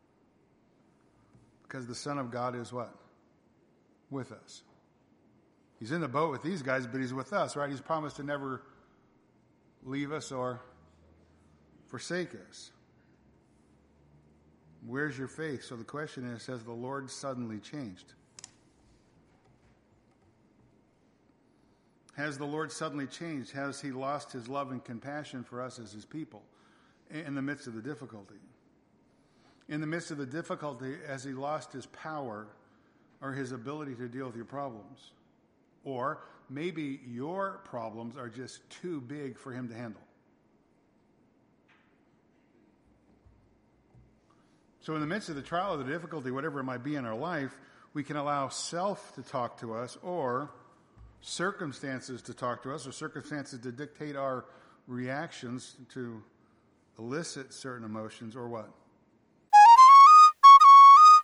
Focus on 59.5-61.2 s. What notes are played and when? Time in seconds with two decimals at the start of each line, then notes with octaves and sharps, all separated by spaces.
59.53 G#5
59.66 A#5
59.77 C6
59.89 C#6
60.07 D#6
60.44 C#6
60.60 D#6
60.64 C#6
60.97 D#6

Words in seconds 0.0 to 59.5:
Because the Son of God is what? With us. He's in the boat with these guys, but he's with us, right? He's promised to never leave us or forsake us. Where's your faith? So the question is Has the Lord suddenly changed? Has the Lord suddenly changed? Has he lost his love and compassion for us as his people in the midst of the difficulty? In the midst of the difficulty, has he lost his power or his ability to deal with your problems? Or maybe your problems are just too big for him to handle. So, in the midst of the trial or the difficulty, whatever it might be in our life, we can allow self to talk to us or circumstances to talk to us or circumstances to dictate our reactions to elicit certain emotions or what?